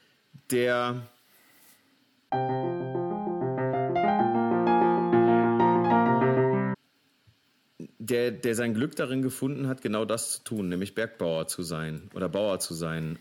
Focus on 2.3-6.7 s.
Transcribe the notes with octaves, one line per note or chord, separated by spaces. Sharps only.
C3 G5
C3
F3
C3
F3
G#3
F3
C3
C3
C3 F5
F3
F5
G#3 G5
A#2 G5
A#3
F3
A#3 G#5
F3
F3
A#2
A#3
A#2
F3 A#5
A#2
G#5
A#3 A#5
C3 A#5
C3
C3
G3